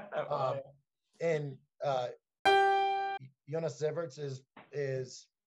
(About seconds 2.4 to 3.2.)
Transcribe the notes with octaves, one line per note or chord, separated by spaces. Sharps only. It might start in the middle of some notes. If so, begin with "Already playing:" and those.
G4 G5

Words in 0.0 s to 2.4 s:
um, and uh,